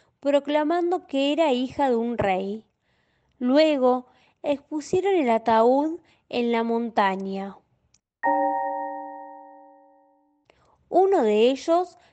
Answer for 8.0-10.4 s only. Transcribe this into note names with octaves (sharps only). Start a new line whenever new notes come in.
D4 C#5 G5 A5 A#5 A#6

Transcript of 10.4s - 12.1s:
Uno de ellos